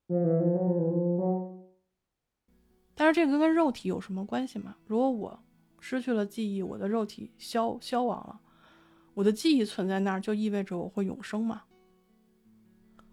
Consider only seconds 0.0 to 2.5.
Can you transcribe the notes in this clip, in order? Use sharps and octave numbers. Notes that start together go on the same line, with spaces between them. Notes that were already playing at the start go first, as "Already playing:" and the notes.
F3
E3
F3
F#3
F3
E3
F3
F#3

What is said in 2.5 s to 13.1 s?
但是这个跟肉体有什么关系吗？如果我失去了记忆，我的肉体消消亡了，我的记忆存在那儿，就意味着我会永生吗？